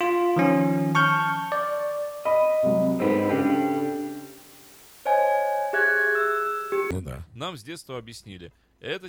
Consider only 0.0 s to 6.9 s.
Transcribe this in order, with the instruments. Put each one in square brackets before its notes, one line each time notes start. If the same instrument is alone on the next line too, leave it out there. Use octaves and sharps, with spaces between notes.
[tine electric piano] F4
D#3 F3 C#4
A5 C#6 F6 G6
D5
[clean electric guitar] D#5 [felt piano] B5
[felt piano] C2 F#3
[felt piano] G#2 A4 [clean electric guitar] C4 B4
[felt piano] C#3 A4 [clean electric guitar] D4 G4
[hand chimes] C5 C#5 D#5 G#5
G4 G#4 E5 F#6 G#6
E6
G4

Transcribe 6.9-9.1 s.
Ну да. Нам с детства объяснили, эта